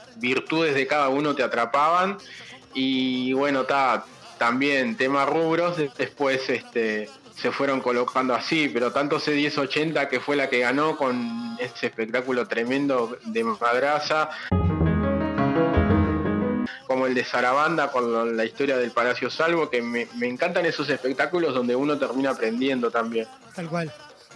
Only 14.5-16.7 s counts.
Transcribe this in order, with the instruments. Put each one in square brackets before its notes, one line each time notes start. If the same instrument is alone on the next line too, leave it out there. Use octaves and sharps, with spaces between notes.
[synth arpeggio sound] F#2 [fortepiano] G#4
[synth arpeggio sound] E2
[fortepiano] D#3
[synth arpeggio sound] E2
[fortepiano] G#3
C#4
D#4
C#3
E3
[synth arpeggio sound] E2 [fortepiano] G#3
[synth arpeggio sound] F#2 [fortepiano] D#3
[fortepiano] D#3
[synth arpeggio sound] F#2 [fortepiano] G#3
[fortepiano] B3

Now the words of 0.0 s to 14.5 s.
virtudes de cada uno te atrapaban. Y bueno, ta, también temas rubros. Después este, se fueron colocando así. Pero tanto C1080 que fue la que ganó con ese espectáculo tremendo de Madraza.